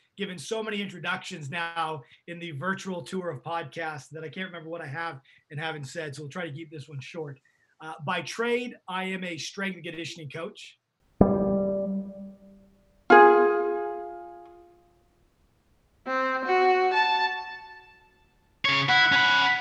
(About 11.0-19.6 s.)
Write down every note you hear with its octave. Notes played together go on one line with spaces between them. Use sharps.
G3
F4 G#4
C4
F#4
A5
C#3 C#5
E4 F#5
C#4 B5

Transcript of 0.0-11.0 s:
given so many introductions now in the virtual tour of podcasts that I can't remember what I have and haven't said. So we'll try to keep this one short. Uh, by trade, I am a strength and conditioning coach.